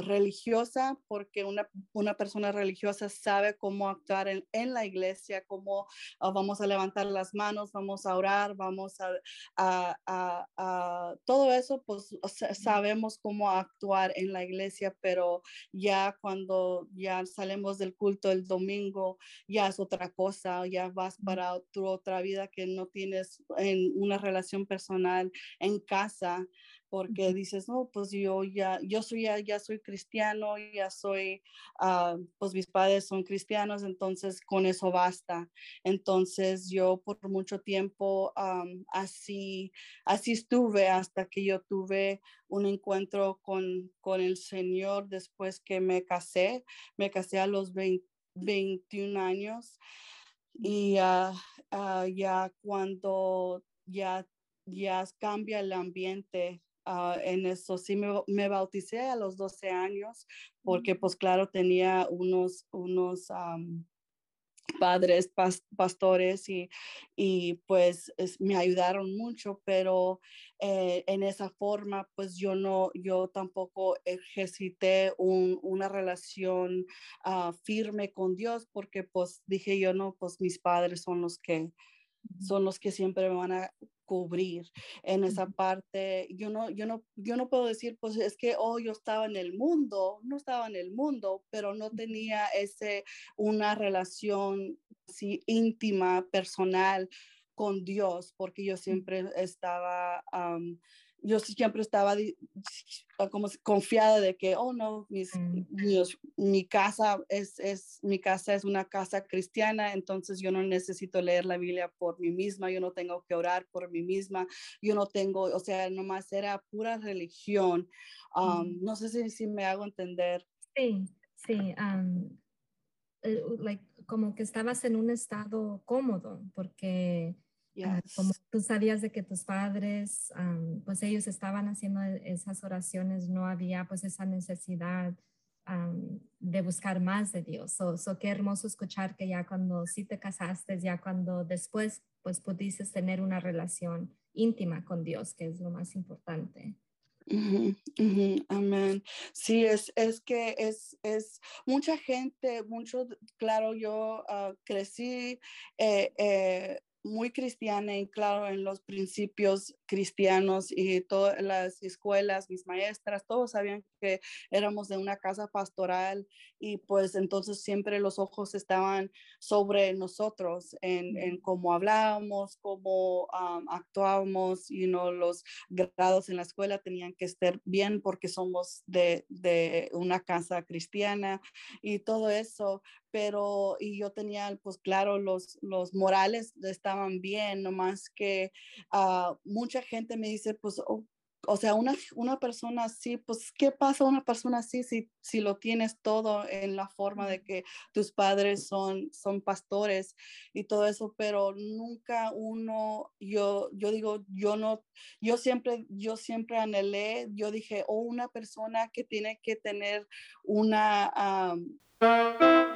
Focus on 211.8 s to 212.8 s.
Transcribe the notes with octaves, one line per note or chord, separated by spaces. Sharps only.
A#3
C4 E4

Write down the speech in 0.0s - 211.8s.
religiosa, porque una, una, persona religiosa sabe cómo actuar en, en la iglesia, cómo ah, vamos a levantar las manos, vamos a orar, vamos a, a, a, todo eso, pues sabemos cómo actuar en la iglesia, pero ya cuando ya salimos del culto el domingo, ya es otra cosa, ya vas para tu otra vida que no tienes en una relación personal en casa, porque dices, no, pues yo ya, yo soy ya, ya soy cristiano, ya soy, uh, pues mis padres son cristianos, entonces con eso basta. Entonces yo por mucho tiempo así, así estuve hasta que yo tuve un encuentro con, con el Señor después que me casé. Me casé a los 21 años y uh, ya cuando ya, ya cambia el ambiente uh, en eso, sí me, me, bauticé a los 12 años porque pues claro tenía unos, unos um, padres, pastores y, y pues me ayudaron mucho, pero eh, en esa forma pues yo no, yo tampoco ejercité un, una relación uh, firme con Dios porque pues dije yo no, pues mis padres son los que son los que siempre me van a cubrir en esa parte. Yo no, yo no, yo no puedo decir, pues es que, oh, yo estaba en el mundo, no estaba en el mundo, pero no tenía ese, una relación así íntima, personal con Dios, porque yo siempre estaba yo siempre estaba como confiada de que, oh no, mis, mi casa es, es, mi casa es una casa cristiana, entonces yo no necesito leer la Biblia por mí misma, yo no tengo que orar por mí misma, yo no tengo, o sea, nomás era pura religión. No sé si, si, me hago entender. Sí, sí. Eh, like, como que estabas en un estado cómodo, porque Ah, como tú sabías de que tus padres, pues ellos estaban haciendo e, esas oraciones, no había pues esa necesidad de buscar más de Dios. O so, qué hermoso escuchar que ya cuando sí te casaste, ya cuando después pues pudiste tener una relación íntima con Dios, que es lo más importante. Amén. Sí, es, es que es, es mucha gente, mucho, claro, yo ah, crecí eh, eh, muy cristiana y claro en los principios cristianos y todas las escuelas, mis maestras, todos sabían que éramos de una casa pastoral y pues entonces siempre los ojos estaban sobre nosotros en, en cómo hablábamos, cómo actuábamos y no los grados en la escuela tenían que estar bien porque somos de, de una casa cristiana y todo eso, pero y yo tenía pues claro los, los morales estaban bien, nomás que uh, mucha gente me dice, pues, oh, o sea, una, una persona así, pues, ¿qué pasa una persona así si, si lo tienes todo en la forma de que tus padres son, son pastores y todo eso? Pero nunca uno, yo, yo digo, yo no, yo siempre, yo siempre anhelé, yo dije, oh, una persona que tiene que tener una,